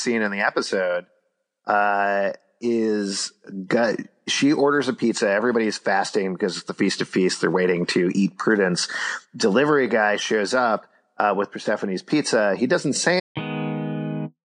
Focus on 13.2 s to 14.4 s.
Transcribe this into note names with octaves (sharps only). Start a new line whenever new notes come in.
D#3 G#3 B3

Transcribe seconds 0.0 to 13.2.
scene in the episode. Uh, is gu- she orders a pizza? Everybody's fasting because it's the feast of feasts. They're waiting to eat Prudence. Delivery guy shows up. Uh, with Persephone's pizza, he doesn't say